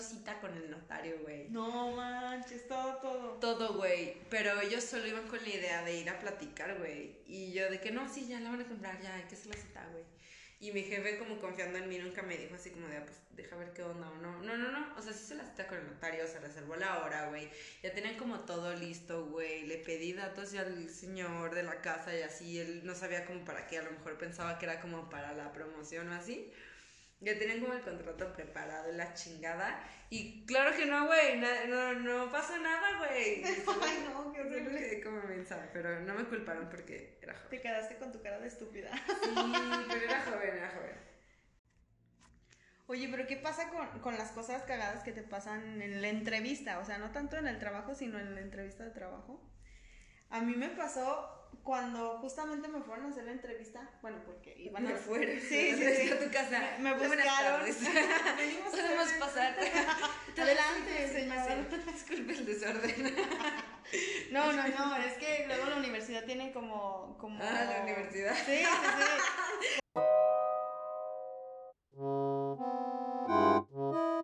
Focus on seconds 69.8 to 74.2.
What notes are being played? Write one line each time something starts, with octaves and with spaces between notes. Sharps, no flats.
C5 D#5 F#5 B5
C#3
B3 C4
G2 G#3 E4 F4 F#5 G5
C#3
E4 D#5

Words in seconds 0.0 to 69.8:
cita con el notario, güey. No manches, todo, todo. Todo, güey. Pero ellos solo iban con la idea de ir a platicar, güey. Y yo de que no, sí, ya la van a comprar, ya hay que hacer la cita, güey. Y mi jefe, como confiando en mí, nunca me dijo así como de, ah, pues deja ver qué onda o no. No, no, no. O sea, sí se la cita con el notario, se reservó la hora, güey. Ya tenían como todo listo, güey. Le pedí datos ya al señor de la casa y así. Él no sabía como para qué. A lo mejor pensaba que era como para la promoción o así. Ya tenían como el contrato preparado y la chingada. Y claro que no, güey. No, no pasó nada, güey. Ay, no, qué Solo horrible. quedé como mensa, pero no me culparon porque era joven. Te quedaste con tu cara de estúpida. Sí, pero era joven, era joven. Oye, pero ¿qué pasa con, con las cosas cagadas que te pasan en la entrevista? O sea, no tanto en el trabajo, sino en la entrevista de trabajo. A mí me pasó cuando justamente me fueron a hacer la entrevista. Bueno, porque iban a... Me fueron. Sí, sí, sí. a tu casa. Me, me buscaron. Venimos a Podemos pasar. Adelante, señor. Disculpe el desorden. No, no, no, es que luego la universidad tiene como... como... Ah, la universidad. Sí, sí, sí.